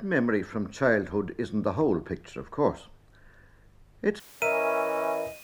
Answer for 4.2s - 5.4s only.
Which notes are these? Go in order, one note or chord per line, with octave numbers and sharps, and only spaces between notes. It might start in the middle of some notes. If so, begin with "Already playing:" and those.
E3 C#4 A#4 D#5 E5 D#7